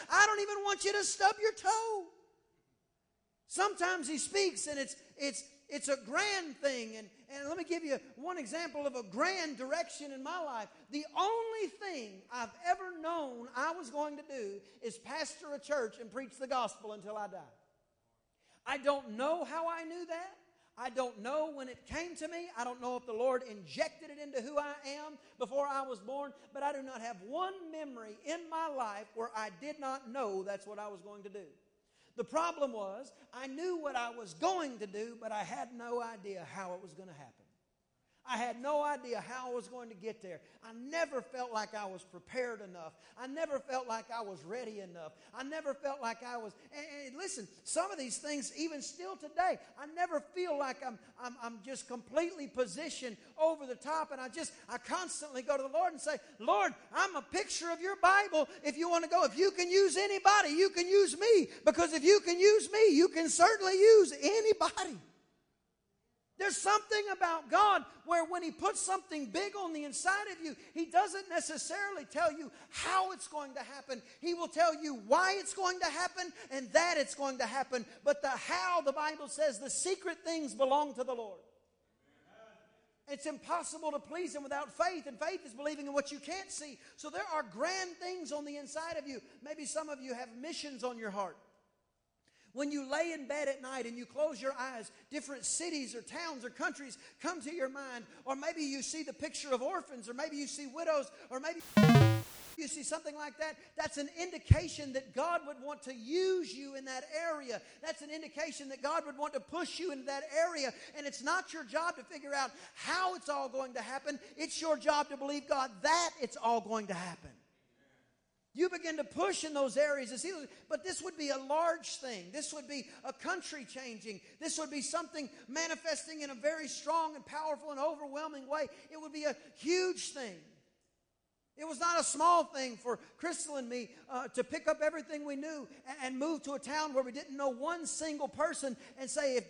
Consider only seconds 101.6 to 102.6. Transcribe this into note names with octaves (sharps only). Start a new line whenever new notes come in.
G#3
D#3
A#3
C#3
A2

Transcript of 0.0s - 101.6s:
I don't even want you to stub your toe. Sometimes he speaks and it's, it's, it's a grand thing. And, and let me give you one example of a grand direction in my life. The only thing I've ever known I was going to do is pastor a church and preach the gospel until I die. I don't know how I knew that. I don't know when it came to me. I don't know if the Lord injected it into who I am before I was born, but I do not have one memory in my life where I did not know that's what I was going to do. The problem was, I knew what I was going to do, but I had no idea how it was going to happen. I had no idea how I was going to get there. I never felt like I was prepared enough. I never felt like I was ready enough. I never felt like I was. And, and listen, some of these things, even still today, I never feel like I'm, I'm, I'm just completely positioned over the top. And I just, I constantly go to the Lord and say, Lord, I'm a picture of your Bible if you want to go. If you can use anybody, you can use me. Because if you can use me, you can certainly use anybody. There's something about God where when He puts something big on the inside of you, He doesn't necessarily tell you how it's going to happen. He will tell you why it's going to happen and that it's going to happen. But the how, the Bible says, the secret things belong to the Lord. It's impossible to please Him without faith, and faith is believing in what you can't see. So there are grand things on the inside of you. Maybe some of you have missions on your heart. When you lay in bed at night and you close your eyes, different cities or towns or countries come to your mind. Or maybe you see the picture of orphans, or maybe you see widows, or maybe